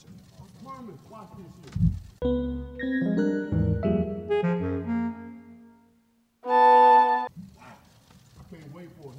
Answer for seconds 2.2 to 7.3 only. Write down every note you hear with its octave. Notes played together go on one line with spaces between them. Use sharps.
C#2 B3 B4
C4 G#6 A#6
F3 G#3
G3 D4 A#4 F#6
D#2 G#2 E3
F2 F3 G3 A#3 G#4 E5
G#4
F3
F#2
A#3
B3 A5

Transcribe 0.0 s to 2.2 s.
I promise. Watch this here.